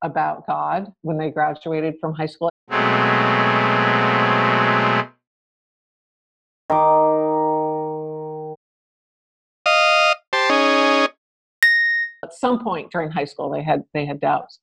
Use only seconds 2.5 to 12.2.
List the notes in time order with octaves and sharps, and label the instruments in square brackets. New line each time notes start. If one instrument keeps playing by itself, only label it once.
[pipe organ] B2 F#3 G#3 A3 C4
[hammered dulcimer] D#3 D6
[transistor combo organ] D#5 F5
G4 C5 A5
C#4 D#4 G#4
[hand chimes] A#6